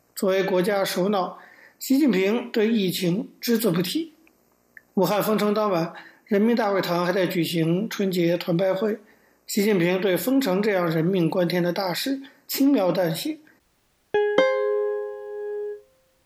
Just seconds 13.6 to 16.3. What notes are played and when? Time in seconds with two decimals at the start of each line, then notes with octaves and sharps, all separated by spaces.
14.14 G#4
14.38 C5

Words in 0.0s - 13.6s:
作为国家首脑，习近平对疫情只字不提。武汉封城当晚，人民大会堂还在举行春节团拜会，习近平对封城这样人命关天的大事，轻描淡写，